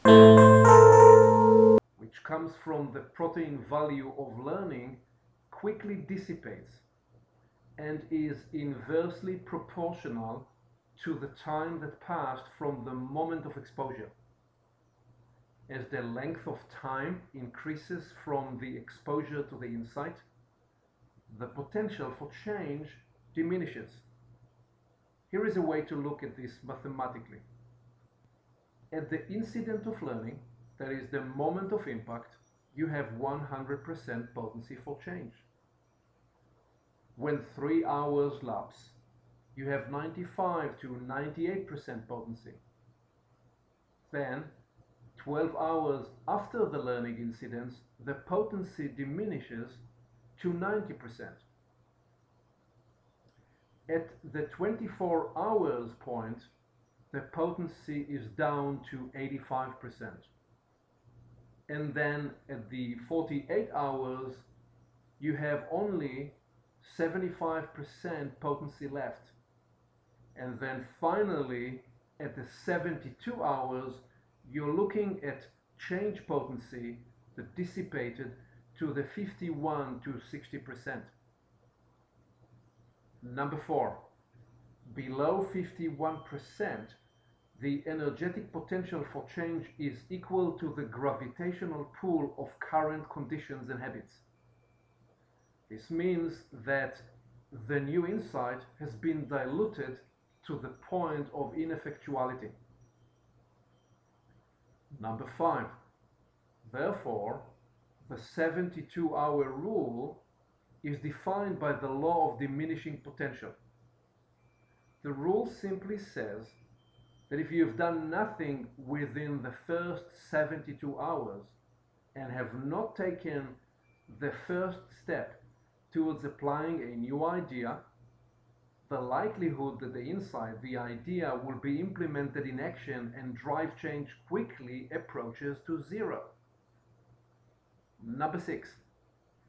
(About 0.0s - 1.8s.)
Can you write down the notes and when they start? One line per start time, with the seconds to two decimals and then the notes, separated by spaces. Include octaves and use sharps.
0.05 A2 A3 C5
0.37 C5
0.65 A#4
0.69 A4
0.92 A4
1.00 A#4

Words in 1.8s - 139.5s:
which comes from the protein value of learning, quickly dissipates and is inversely proportional to the time that passed from the moment of exposure. As the length of time increases from the exposure to the insight, the potential for change diminishes. Here is a way to look at this mathematically. At the incident of learning, that is the moment of impact, you have 100% potency for change. When three hours lapse, you have 95 to 98% potency. Then, 12 hours after the learning incidents, the potency diminishes to 90%. At the 24 hours point, the potency is down to 85%. And then at the 48 hours, you have only 75% potency left. And then finally, at the 72 hours, you're looking at change potency that dissipated to the 51 to 60%. Number four, below 51%, the energetic potential for change is equal to the gravitational pull of current conditions and habits. This means that the new insight has been diluted to the point of ineffectuality. Number five, therefore, the 72 hour rule is defined by the law of diminishing potential. The rule simply says that if you've done nothing within the first 72 hours and have not taken the first step towards applying a new idea, the likelihood that the insight, the idea, will be implemented in action and drive change quickly approaches to zero. Number six,